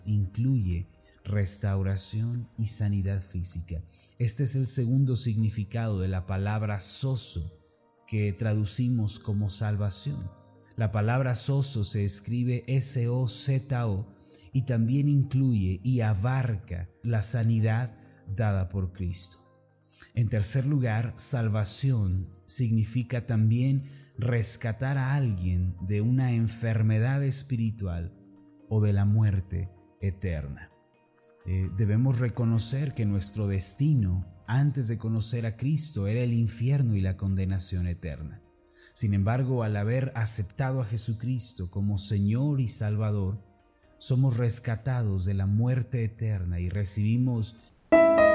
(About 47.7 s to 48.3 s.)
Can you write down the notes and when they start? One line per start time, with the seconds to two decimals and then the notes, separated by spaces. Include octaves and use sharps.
47.92 E4 E5
48.18 D#5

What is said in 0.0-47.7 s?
incluye restauración y sanidad física. Este es el segundo significado de la palabra soso, que traducimos como salvación. La palabra soso se escribe S-O-Z-O y también incluye y abarca la sanidad dada por Cristo. En tercer lugar, salvación significa también rescatar a alguien de una enfermedad espiritual o de la muerte eterna. Eh, debemos reconocer que nuestro destino antes de conocer a Cristo era el infierno y la condenación eterna. Sin embargo, al haber aceptado a Jesucristo como Señor y Salvador, somos rescatados de la muerte eterna y recibimos